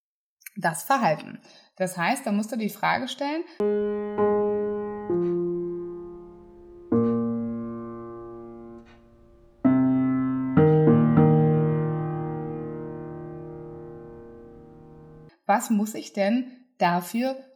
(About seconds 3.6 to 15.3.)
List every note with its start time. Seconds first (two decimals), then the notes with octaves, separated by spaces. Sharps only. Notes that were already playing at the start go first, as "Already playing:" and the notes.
Already playing: G#3
4.18 G#3
5.09 F3
6.92 A#2
9.65 C3
10.57 D#3
10.87 A#2
11.17 D#3